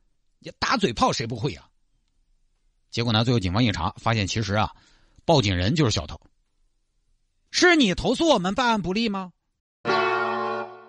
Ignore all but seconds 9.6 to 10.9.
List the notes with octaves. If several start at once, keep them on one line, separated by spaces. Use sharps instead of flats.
A#2 A3 F#4